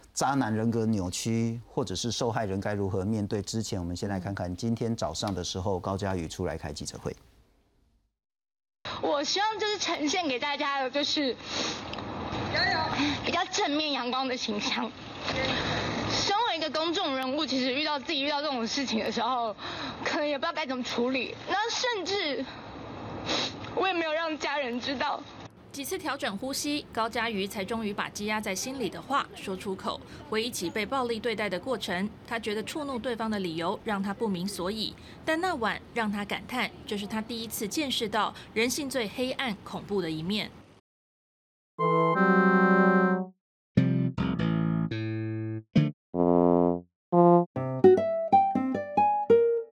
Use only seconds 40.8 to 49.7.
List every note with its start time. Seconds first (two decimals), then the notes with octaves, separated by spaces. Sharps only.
41.80 E3 A4 C6
42.16 F#3 G3 C4
43.77 C3 F3 G3
44.17 F1 C2
44.39 A1 E3
44.91 A2
45.76 D3 D#3 F3 A3
46.15 F2
47.13 F3
47.56 C3
47.84 F#4
47.97 E5
48.32 G5
48.55 C4
48.74 D5
48.97 G#5
49.30 A#4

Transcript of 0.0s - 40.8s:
渣男人格扭曲，或者是受害人该如何面对？之前我们先来看看今天早上的时候，高嘉宇出来开记者会。我希望就是呈现给大家的，就是比较正面阳光的形象。身为一个公众人物，其实遇到自己遇到这种事情的时候，可能也不知道该怎么处理。那甚至我也没有让家人知道。几次调整呼吸，高嘉瑜才终于把积压在心里的话说出口。回忆起被暴力对待的过程，他觉得触怒对方的理由让他不明所以。但那晚让他感叹，这是他第一次见识到人性最黑暗、恐怖的一面。